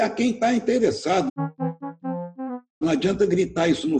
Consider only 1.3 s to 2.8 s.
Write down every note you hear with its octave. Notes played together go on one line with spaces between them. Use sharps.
D#3 C#4
E3 C4
E3 C#4
F3 C4
C4
B3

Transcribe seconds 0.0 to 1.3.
a quem está interessado,